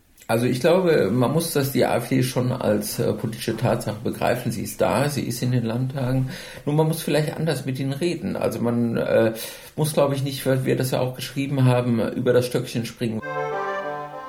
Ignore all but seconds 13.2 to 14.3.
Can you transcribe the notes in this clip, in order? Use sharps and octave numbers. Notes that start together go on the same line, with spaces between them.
D3 C5
A4
G3 C4 G4
D5
D3
C4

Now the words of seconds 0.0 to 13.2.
Also ich glaube, man muss das die AfD schon als äh, politische Tatsache begreifen. Sie ist da, sie ist in den Landtagen. Nur man muss vielleicht anders mit ihnen reden. Also man äh, muss, glaube ich, nicht, weil wir das ja auch geschrieben haben, über das Stöckchen springen,